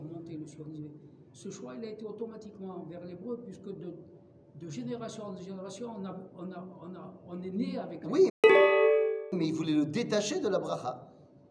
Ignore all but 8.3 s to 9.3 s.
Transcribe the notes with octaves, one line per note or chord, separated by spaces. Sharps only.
A4
G4
D5